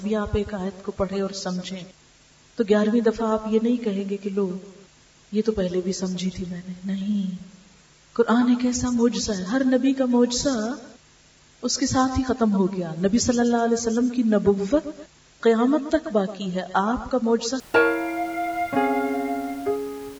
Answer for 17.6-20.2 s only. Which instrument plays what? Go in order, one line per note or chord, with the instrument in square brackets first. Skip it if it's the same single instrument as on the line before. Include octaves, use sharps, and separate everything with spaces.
[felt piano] E4 D7 [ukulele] A#4 C#5 A5 [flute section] F5
[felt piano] C4 [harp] C#4 G#4
[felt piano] G#4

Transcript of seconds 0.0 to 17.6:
بھی آپ ایک آیت کو پڑھے اور سمجھیں۔ تو گیارہویں دفعہ آپ یہ نہیں کہیں گے کہ لو، یہ تو پہلے بھی سمجھی تھی میں نے۔ نہیں۔ قرآن ایک ایسا موجزہ ہے؟ ہر نبی کا موجزہ اس کے ساتھ ہی ختم ہو گیا۔ نبی صلی اللہ علیہ وسلم کی نبوت قیامت تک باقی ہے۔ آپ کا موجزہ